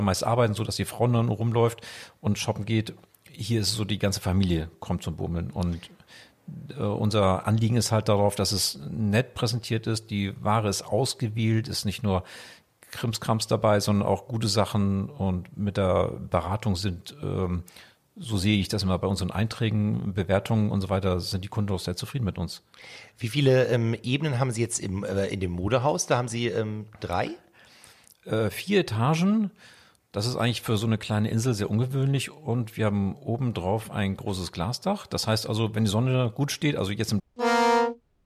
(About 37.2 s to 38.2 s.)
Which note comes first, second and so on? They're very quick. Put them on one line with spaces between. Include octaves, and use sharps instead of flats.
B3 A#3 A#4